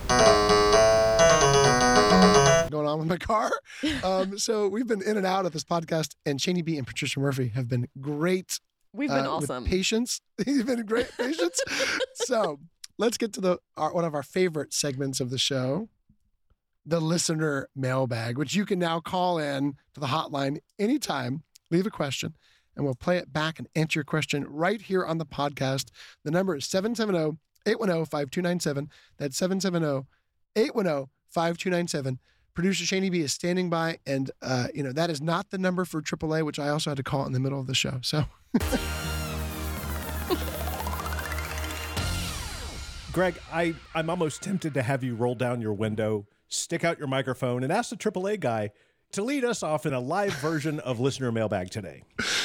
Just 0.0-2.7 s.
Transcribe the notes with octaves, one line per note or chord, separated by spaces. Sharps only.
B2
A2
G#2
G#2
A2
E3
D#3
C#3
C#3
B2
B2
G#2
F#2
G#2
C#3
E3